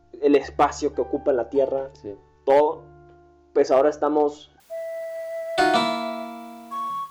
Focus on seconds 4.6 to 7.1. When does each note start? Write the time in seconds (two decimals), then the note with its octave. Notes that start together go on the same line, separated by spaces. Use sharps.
4.70 E5
5.58 D#4 F4 F#4
5.74 A#3 E4
6.71 C#6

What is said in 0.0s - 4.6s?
el espacio que ocupa la Tierra, Sí. todo, pues ahora estamos